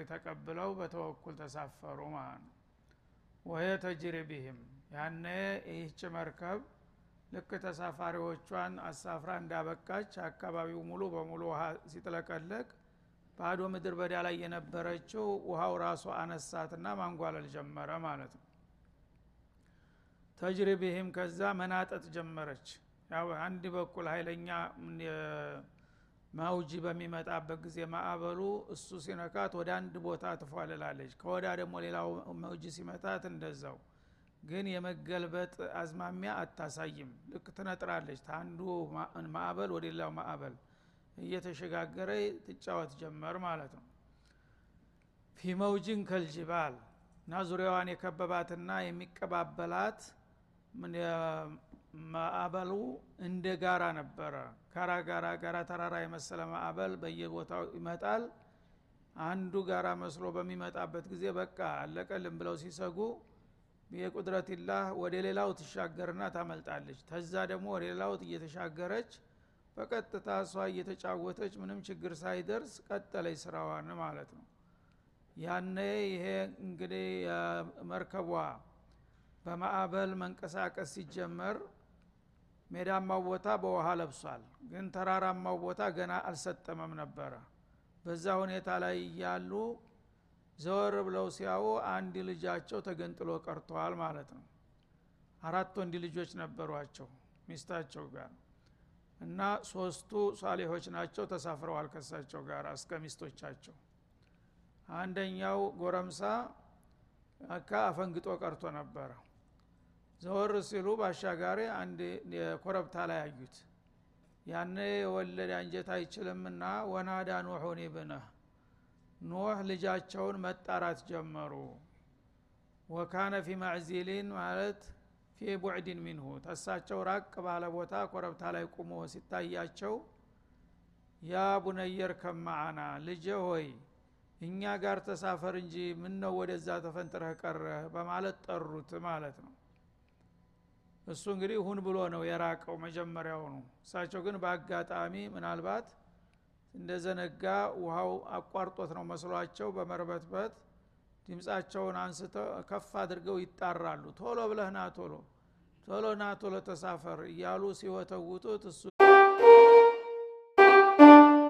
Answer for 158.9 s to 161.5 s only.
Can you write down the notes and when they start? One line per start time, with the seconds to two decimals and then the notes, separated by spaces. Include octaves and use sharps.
159.00 G4
159.40 A#4
160.59 G4
160.99 D4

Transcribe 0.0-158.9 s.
ተቀብለው በተወኩል ተሳፈሩ ማለት ነው። ወየ ተጅሪ ቢህም ያነ ይህች መርከብ ልክ ተሳፋሪዎቿን አሳፍራ እንዳበቃች አካባቢው ሙሉ በሙሉ ውሃ ሲጥለቀለቅ ባዶ ምድር በዳ ላይ የነበረችው ውሃው ራሱ አነሳትና ማንጓለል ጀመረ ማለት ነው። ተጅሪ ቢህም ከዛ መናጠጥ ጀመረች። ያው አንድ በኩል ሀይለኛ ማውጂ በሚመጣበት ጊዜ ማዕበሉ እሱ ሲነካት ወደ አንድ ቦታ ትፏልላለች። ከወዳ ደግሞ ሌላው መውጂ ሲመታት እንደዛው። ግን የመገልበጥ አዝማሚያ አታሳይም። ልክ ትነጥራለች። ታንዱ ማዕበል ወደ ሌላው ማዕበል እየተሸጋገረ ትጫወት ጀመር ማለት ነው። ፊ መውጅን ከልጅባል። እና ዙሪያዋን የከበባትና የሚቀባበላት ማዕበሉ እንደ ጋራ ነበረ ጋራ ጋራ ጋራ ተራራ የመሰለ ማዕበል በየቦታው ይመጣል። አንዱ ጋራ መስሎ በሚመጣበት ጊዜ በቃ አለቀልም ብለው ሲሰጉ የቁድረትላህ ወደ ሌላው ትሻገርና ታመልጣለች። ተዛ ደግሞ ወደ ሌላው እየተሻገረች በቀጥታ እሷ እየተጫወተች ምንም ችግር ሳይደርስ ቀጠለች ስራዋን ማለት ነው። ያነ ይሄ እንግዲህ መርከቧ በማዕበል መንቀሳቀስ ሲጀመር ሜዳማው ቦታ በውሃ ለብሷል ግን ተራራማው ቦታ ገና አልሰጠመም ነበረ። በዛ ሁኔታ ላይ እያሉ ዘወር ብለው ሲያው አንድ ልጃቸው ተገንጥሎ ቀርተዋል ማለት ነው። አራት ወንድ ልጆች ነበሯቸው ሚስታቸው ጋር እና ሶስቱ ሳሌሆች ናቸው ተሳፍረዋል ከሳቸው ጋር እስከ ሚስቶቻቸው። አንደኛው ጎረምሳ አካ አፈንግጦ ቀርቶ ነበረ ዘወር ሲሉ ባሻጋሪ አንድ የኮረብታ ላይ አዩት። ያነ የወለደ አንጀት አይችልምና ወናዳ ኑሑን ብነህ ኖህ ልጃቸውን መጣራት ጀመሩ። ወካነ ፊ ማዕዚሊን ማለት ፊ ቡዕድን ሚንሁ። ተሳቸው ራቅ ባለ ቦታ ኮረብታ ላይ ቁሞ ሲታያቸው ያ ቡነየር ከማዓና ልጄ ሆይ እኛ ጋር ተሳፈር እንጂ ምን ነው ወደዛ ተፈንጥረህ ቀረህ? በማለት ጠሩት ማለት ነው እሱ እንግዲህ ሁን ብሎ ነው የራቀው መጀመሪያውኑ። እሳቸው ግን በአጋጣሚ ምናልባት እንደዘነጋ ውሃው አቋርጦት ነው መስሏቸው በመርበትበት ድምፃቸውን አንስተው ከፍ አድርገው ይጣራሉ። ቶሎ ብለህ ና ቶሎ ቶሎ ና ቶሎ ተሳፈር እያሉ ሲወተውቱት እሱ